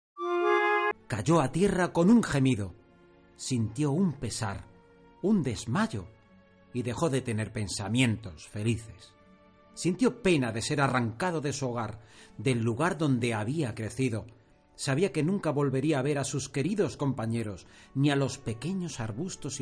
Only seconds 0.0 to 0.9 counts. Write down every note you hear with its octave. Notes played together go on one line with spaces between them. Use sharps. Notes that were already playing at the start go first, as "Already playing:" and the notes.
F4 D6
G#4 D6
F4 C6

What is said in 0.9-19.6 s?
cayó a tierra con un gemido. Sintió un pesar, un desmayo, y dejó de tener pensamientos felices. Sintió pena de ser arrancado de su hogar, del lugar donde había crecido. Sabía que nunca volvería a ver a sus queridos compañeros, ni a los pequeños arbustos